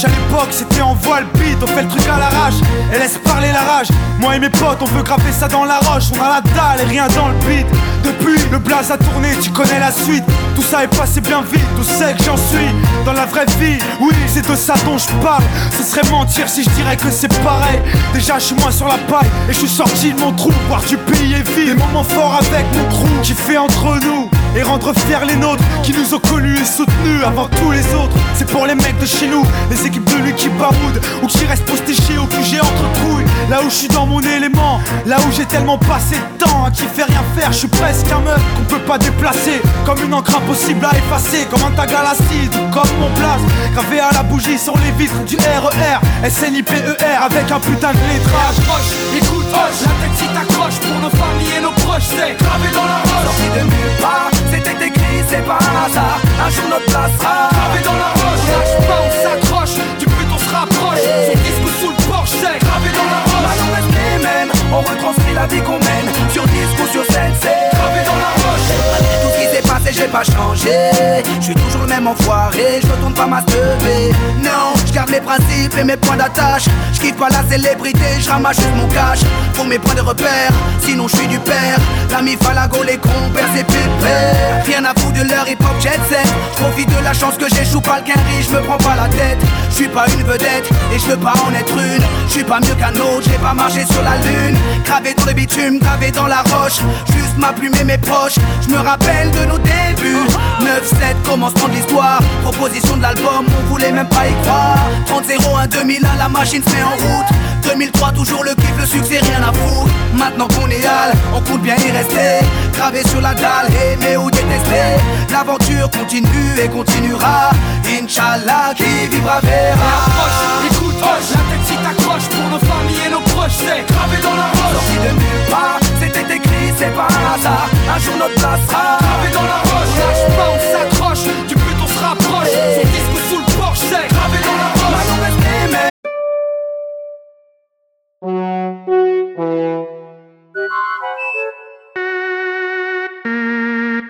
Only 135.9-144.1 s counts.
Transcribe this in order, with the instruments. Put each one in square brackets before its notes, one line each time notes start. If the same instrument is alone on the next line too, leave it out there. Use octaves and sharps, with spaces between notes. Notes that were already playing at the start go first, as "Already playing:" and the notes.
[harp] D5
[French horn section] F#3
F#4
E3
[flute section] G4 D#5 [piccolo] F#6
[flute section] C6 C#6 E6
[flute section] C5 G#5 B5 [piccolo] F#5
[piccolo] E7
[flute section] A4 C#5
[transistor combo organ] F#4
A#3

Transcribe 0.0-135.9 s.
À l'époque, c'était en voile beat. On fait le truc à l'arrache et laisse parler la rage. Moi et mes potes, on veut graver ça dans la roche. On a la dalle et rien dans le beat. Depuis, le blaze a tourné, tu connais la suite. Tout ça est passé bien vite, tout sait que j'en suis. Dans la vraie vie, oui, c'est de ça dont je parle. Ce serait mentir si je dirais que c'est pareil. Déjà, je suis moins sur la paille et je suis sorti de mon trou. Voir du pays et vivre des moments forts avec mon crew qui fait entre nous et rendre fiers les nôtres qui nous ont connus et soutenus avant tous les autres. C'est pour les mecs de chez nous, les équipes de lui qui baroudent ou qui restent postés au QG entre trouilles. Là où je suis dans mon élément, là où j'ai tellement passé de temps à qui fait rien faire, je suis presque un meuf qu'on peut pas déplacer. Comme une encre impossible à effacer, comme un tag à l'acide ou comme mon place. Gravé à la bougie sur les vitres du RER, SNIPER avec un putain de lettrage. Approche, écoute, hoche, la tête si t'accroches pour nos familles et nos proches, c'est gravé dans la roche. Sorti de nulle part, c'était écrit, c'est pas un hasard. Un jour notre place sera Gravé dans la roche, lâche pas, on s'accroche, du but on se rapproche. Son disque sous le porche, c'est gravé dans la roche. On retranscrit la vie qu'on mène Sur disque ou sur scène c'est gravé dans la roche. Malgré tout ce qui s'est passé j'ai pas changé. Je suis toujours le même enfoiré. Je tourne pas ma Non je garde mes principes et mes points d'attache. Je kiffe pas la célébrité Je ramasse juste mon cash. Pour mes points de repère Sinon je suis du père. L'ami Falago les compères c'est pépère Rien à foutre de leur hip hop jet set. Profite de la chance que j'échoue pas le quinri Je me prends pas la tête. Je suis pas une vedette Et je veux pas en être une. Je suis pas mieux qu'un autre J'ai pas marché sur la lune Gravé dans le bitume Gravé dans la roche. Juste ma plume et mes proches Je me rappelle de nos débuts. 9-7 commencement de l'histoire. Proposition de l'album On voulait même pas y croire. 30-01 2001 la machine se met en route. 2003 toujours le kiff le succès rien à foutre. Maintenant qu'on est hal On compte bien y rester. Gravé sur la dalle Aimer ou détester L'aventure continue et continuera. Inch'Allah qui vivra verra. Approche, écoute, hoche, la tête si t'accroches pour nos familles et nos proches, c'est gravé dans la. Sorti de nulle part, c'était écrit, c'est pas hasard. Un jour notre place sera Gravé dans la roche, on lâche pas, on s'accroche, du but on se rapproche. Son disque sous le porche, c'est gravé dans la roche.